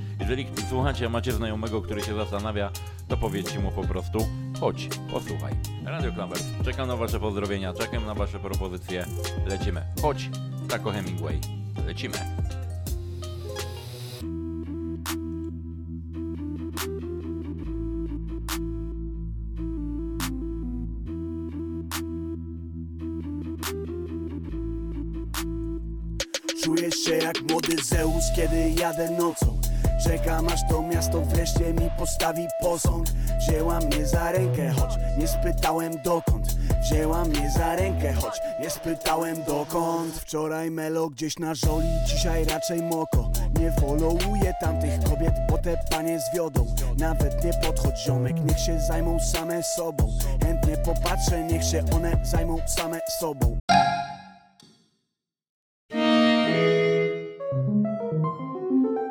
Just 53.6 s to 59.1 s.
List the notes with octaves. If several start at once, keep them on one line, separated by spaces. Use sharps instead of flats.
F5 G5 G#5
A#3 D#4 D#5
E3 G#4
C#5
C3
G#3
E5
A#4
D#3
C6
C4
F#4
C4
A4
G5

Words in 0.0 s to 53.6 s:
Jeżeli słuchacie, macie znajomego, który się zastanawia, to powiedzcie mu po prostu chodź, posłuchaj. Radio Clubbers, czekam na wasze pozdrowienia, czekam na wasze propozycje, lecimy. Chodź, Tako Hemingway, lecimy. Się jak młody Zeus, kiedy jadę nocą. Czekam aż to miasto wreszcie mi postawi posąg. Wzięła mnie za rękę, choć nie spytałem dokąd. Wzięła mnie za rękę, choć nie spytałem dokąd. Wczoraj melo gdzieś na żoli, dzisiaj raczej moko. Nie followuję tamtych kobiet, bo te panie zwiodą Nawet nie podchodź ziomek, niech się zajmą same sobą. Chętnie popatrzę, niech się one zajmą same sobą.